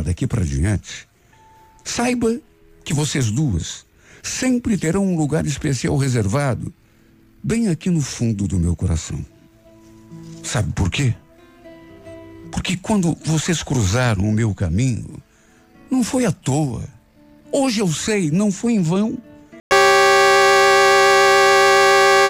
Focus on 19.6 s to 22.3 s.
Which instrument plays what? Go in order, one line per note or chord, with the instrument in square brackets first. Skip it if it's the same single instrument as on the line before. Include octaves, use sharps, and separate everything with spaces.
[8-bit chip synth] G4 C#5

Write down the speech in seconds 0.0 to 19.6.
daqui para diante, saiba que vocês duas sempre terão um lugar especial reservado bem aqui no fundo do meu coração. Sabe por quê? Porque quando vocês cruzaram o meu caminho, não foi à toa. Hoje eu sei, não foi em vão.